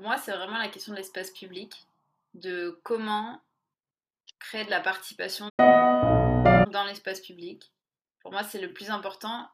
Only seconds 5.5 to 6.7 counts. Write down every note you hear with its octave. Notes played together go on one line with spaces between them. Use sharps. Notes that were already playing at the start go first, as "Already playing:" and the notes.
B3 D#5 F#5
B1
F#3 D5 F5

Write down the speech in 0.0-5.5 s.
moi, c'est vraiment la question de l'espace public, de comment créer de la participation